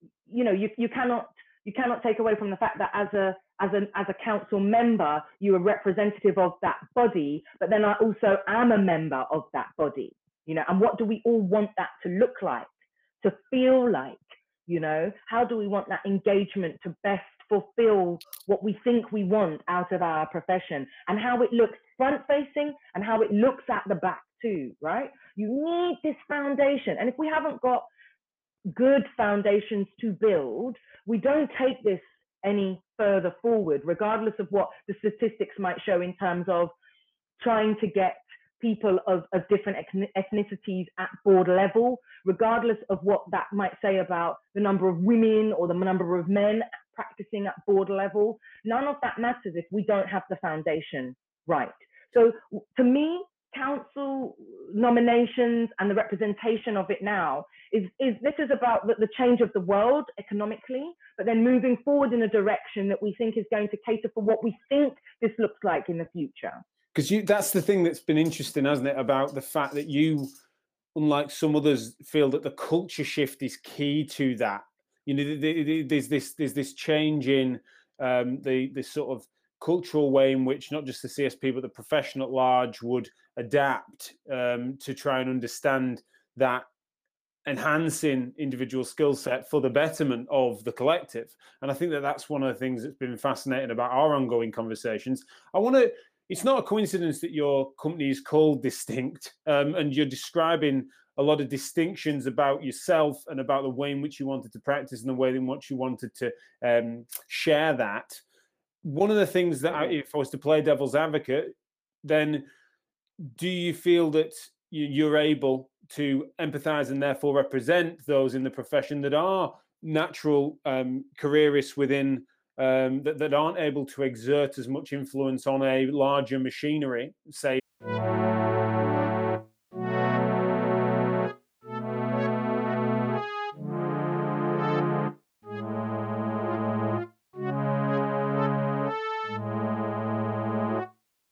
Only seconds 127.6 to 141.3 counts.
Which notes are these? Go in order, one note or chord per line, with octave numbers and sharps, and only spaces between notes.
A2 F#3 A3 B4
D4
B2 F#3 A3 F#4
G#4
B2 A3 A4
C#5
F#4
G#4
D3 F3 G#3
A4
A2 G#3 G#4
F4
F4
C#3 G#3 F#4
G#4
A4
A4
A2 G#3
F#4